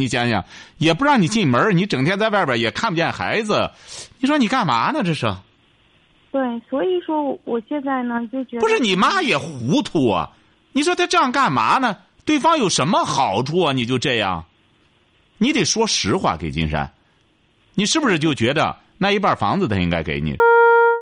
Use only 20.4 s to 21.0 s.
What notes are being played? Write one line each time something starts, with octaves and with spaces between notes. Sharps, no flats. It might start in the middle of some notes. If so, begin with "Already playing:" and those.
Already playing: A#4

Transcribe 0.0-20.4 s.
你想想，也不让你进门，你整天在外边也看不见孩子，你说你干嘛呢？这是对，所以说我现在呢就觉得不是你妈也糊涂啊？你说她这样干嘛呢？对方有什么好处啊？你就这样，你得说实话给金山，你是不是就觉得那一半房子他应该给你？